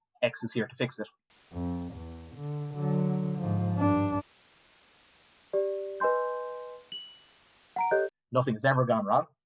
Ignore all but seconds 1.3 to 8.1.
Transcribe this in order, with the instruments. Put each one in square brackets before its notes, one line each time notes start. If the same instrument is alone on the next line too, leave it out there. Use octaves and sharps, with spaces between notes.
[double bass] F2
E2
D3
D3 F#3
G#2 F3
G2 D4
[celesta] G4 D5
B4 D#5 G#5 C6 G6
F#7
F#5 A#5 D7
G4 A4 C#5 D#5 F#6 G6